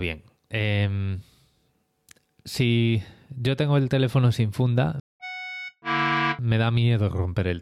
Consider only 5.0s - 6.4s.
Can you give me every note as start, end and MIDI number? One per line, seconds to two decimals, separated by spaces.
5.21 5.68 78
5.84 6.31 50
5.84 6.31 58
5.84 6.31 64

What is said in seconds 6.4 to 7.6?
me da miedo romper el